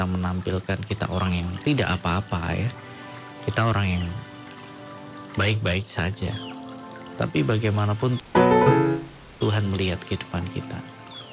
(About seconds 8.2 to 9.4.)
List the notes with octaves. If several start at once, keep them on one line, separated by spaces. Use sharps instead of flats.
B2 F#3 B4
A4
B4
C#3 E3 A4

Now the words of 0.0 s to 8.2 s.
menampilkan kita orang yang tidak apa-apa ya. Kita orang yang baik-baik saja. Tapi bagaimanapun